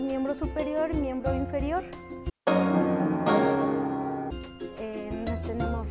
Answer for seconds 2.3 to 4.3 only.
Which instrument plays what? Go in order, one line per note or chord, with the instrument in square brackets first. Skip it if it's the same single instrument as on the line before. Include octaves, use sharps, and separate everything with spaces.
[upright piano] F#2 F#3 [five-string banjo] A#3 D#4 F#4 A#4 C#5
[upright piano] D#3
F2 F3
D#2 D#3
[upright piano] C#2 C#3 [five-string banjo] A#3 D#4 F#4 A#4 C#5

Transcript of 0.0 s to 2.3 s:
miembro superior y miembro inferior.